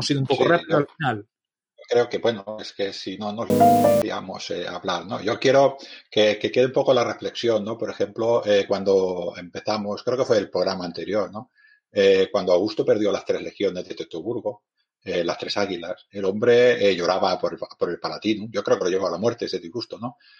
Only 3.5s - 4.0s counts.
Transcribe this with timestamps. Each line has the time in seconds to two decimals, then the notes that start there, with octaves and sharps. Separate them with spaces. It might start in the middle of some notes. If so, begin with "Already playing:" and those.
Already playing: G#2 D#3 G#3 B3
3.60 F5
3.84 D5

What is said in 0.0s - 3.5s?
sido un poco rápido al final creo que, bueno, es que si no nos